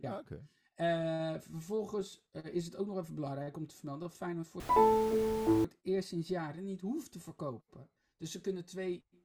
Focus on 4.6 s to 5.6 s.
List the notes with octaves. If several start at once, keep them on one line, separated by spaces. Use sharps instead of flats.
B5
A3 A4 A5
A3
A2